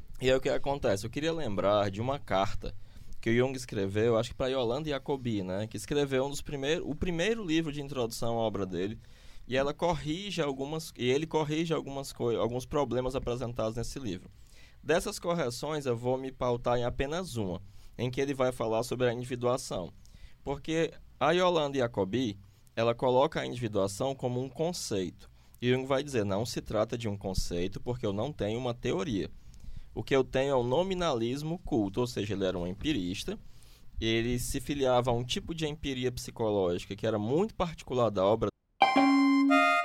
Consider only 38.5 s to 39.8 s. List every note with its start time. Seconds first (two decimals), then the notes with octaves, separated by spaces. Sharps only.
38.82 G5 C6
38.96 C#4 G5
39.50 D#5 F5